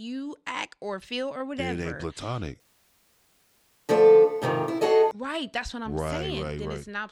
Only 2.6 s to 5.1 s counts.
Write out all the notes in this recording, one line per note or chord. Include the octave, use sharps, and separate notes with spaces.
D3 F3 A3 A4
G#2 C3 D#3 F3
E4
F#4 G#4 A4 D#5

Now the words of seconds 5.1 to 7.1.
Right, that's what I'm Right, saying. right, then right. it's not